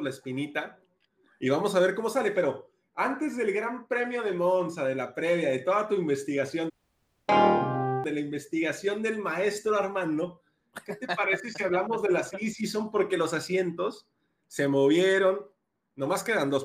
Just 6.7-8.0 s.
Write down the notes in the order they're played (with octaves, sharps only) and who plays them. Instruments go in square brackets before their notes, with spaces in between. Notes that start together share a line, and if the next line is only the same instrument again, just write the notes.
[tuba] D#1 [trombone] G3 [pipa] G#3 F4
[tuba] C3 [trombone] G4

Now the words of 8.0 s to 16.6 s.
de la investigación del maestro Armando, ¿Qué te parece si hablamos de la silly season? Porque los asientos se movieron. Nomás quedan dos